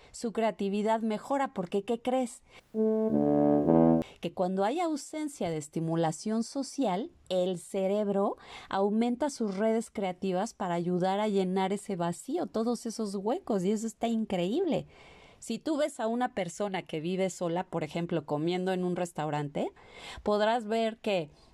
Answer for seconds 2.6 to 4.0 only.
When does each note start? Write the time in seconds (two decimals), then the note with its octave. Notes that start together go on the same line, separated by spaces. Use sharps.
2.75 A3
3.11 D2
3.65 E2